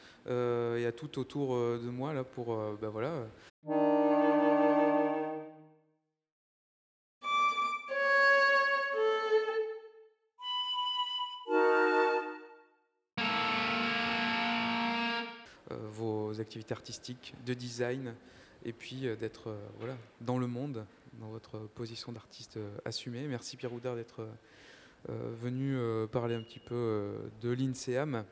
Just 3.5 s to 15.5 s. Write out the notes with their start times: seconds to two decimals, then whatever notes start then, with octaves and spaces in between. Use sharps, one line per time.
3.65 D#3 D4
7.25 D6
7.92 C#5
8.96 A4
10.39 B5
11.48 D#4 F#4 A#4 A5
13.18 A#3 A4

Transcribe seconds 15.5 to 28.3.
vos activités artistiques, de design, et puis d'être voilà, dans le monde, dans votre position d'artiste assumée. Merci Pierre Houdard d'être venu parler un petit peu de l'INSEAM.